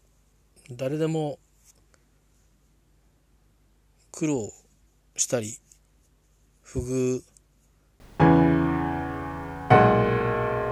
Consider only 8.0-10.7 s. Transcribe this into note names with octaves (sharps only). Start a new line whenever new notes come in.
E2 C#3 E3 G#5
B1 A#2 G#3 F#5